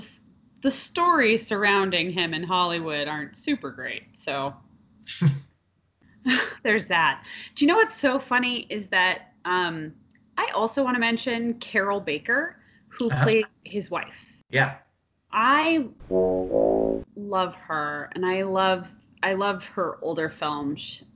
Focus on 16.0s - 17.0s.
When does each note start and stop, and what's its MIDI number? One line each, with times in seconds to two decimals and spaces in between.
16.11 16.42 42
16.50 16.94 33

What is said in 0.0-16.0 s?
s- the stories surrounding him in Hollywood aren't super great. So there's that. Do you know what's so funny is that um I also want to mention Carroll Baker who Uh-huh. played his wife. Yeah, I